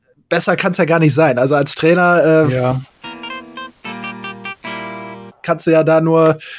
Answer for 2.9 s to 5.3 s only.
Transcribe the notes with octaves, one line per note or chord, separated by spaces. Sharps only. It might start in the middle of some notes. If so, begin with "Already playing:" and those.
E2 E3 A#3 A#4
A#4
C5
C5
A#2 G3 A#3 A4
G4
G4
G4
A#2 G3 A#3 E4